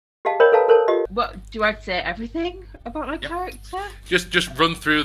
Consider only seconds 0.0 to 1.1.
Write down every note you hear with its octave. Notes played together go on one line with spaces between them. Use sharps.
G4 G#4 D#5 F5 A5
A#4 C5 C#5 D#5 G5 B5
A4 B4 F5 A5 A#5
A4 A#4 C5 C#5 A5
F4 G4 D#5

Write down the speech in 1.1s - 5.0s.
what do I say? Everything about my character? just just run through